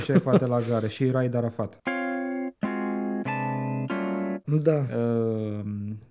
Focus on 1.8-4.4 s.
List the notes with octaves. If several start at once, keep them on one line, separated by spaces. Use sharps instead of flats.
C4 F4 C#5 F5
G#3 C4 F4 F#4 G#4
C3 G#3 D4 B4 C5 A5
F#3 G3 A3 A#3 C#4 F4